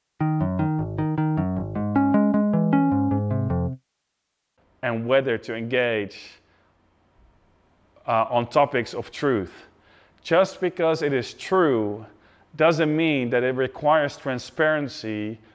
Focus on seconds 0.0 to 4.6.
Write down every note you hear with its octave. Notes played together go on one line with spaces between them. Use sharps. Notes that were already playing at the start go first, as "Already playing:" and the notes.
D#3
F#2
D#3
G#1
D#3
D#3
F#2
G#1
G#2
C#4
G#3
G#3
E3
C#4
G#2
G#2
C3
F2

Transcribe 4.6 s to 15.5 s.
and whether to engage uh, on topics of truth. Just because it is true doesn't mean that it requires transparency